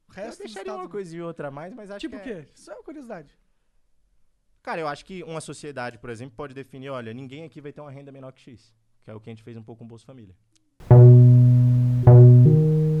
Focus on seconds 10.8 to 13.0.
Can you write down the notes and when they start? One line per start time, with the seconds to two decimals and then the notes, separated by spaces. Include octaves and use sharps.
10.91 B2
12.07 B2
12.45 D#3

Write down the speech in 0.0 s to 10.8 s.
O Eu resto dos deixaria uma coisa e outra a mais, mas acho Tipo o que é- quê? Isso é uma curiosidade. Cara, eu acho que uma sociedade, por exemplo, pode definir, olha, ninguém aqui vai ter uma renda menor que X. Que é o que a gente fez um pouco com o Bolsa Família.